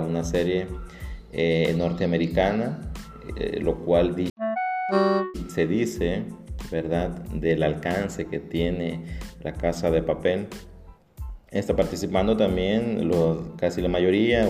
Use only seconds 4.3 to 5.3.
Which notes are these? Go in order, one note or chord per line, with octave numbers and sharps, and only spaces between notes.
A3
F#5
G3 F#4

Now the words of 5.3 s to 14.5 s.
se dice, ¿verdad?, del alcance que tiene la casa de papel. Está participando también casi la mayoría,